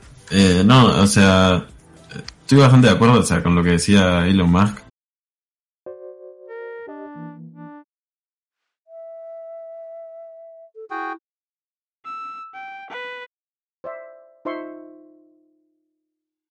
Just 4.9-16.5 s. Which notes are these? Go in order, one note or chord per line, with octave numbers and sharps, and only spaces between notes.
F#4 C5 D5
A#4
D4 G4 D#5
E3 A#3
D4
E5
A4
E4 F#4 G#4 G5
E6
G5
B4
C5 D5 E5
D#4 F4 C5 E5 C6 C#6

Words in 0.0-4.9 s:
Eh, no, o sea, estoy bastante de acuerdo o sea, con lo que decía Elon Musk.